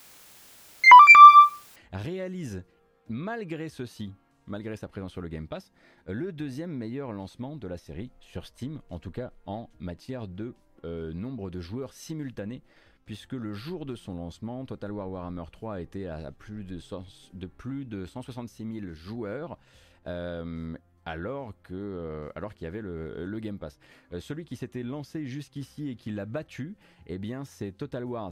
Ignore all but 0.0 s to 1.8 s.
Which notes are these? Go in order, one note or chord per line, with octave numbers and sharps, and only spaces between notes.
C7
B5
D6
D7
D6